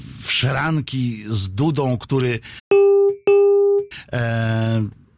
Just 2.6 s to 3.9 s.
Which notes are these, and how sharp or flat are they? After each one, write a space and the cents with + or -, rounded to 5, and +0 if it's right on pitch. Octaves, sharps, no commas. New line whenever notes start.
G4 +30
G4 +45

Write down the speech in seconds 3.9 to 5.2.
e,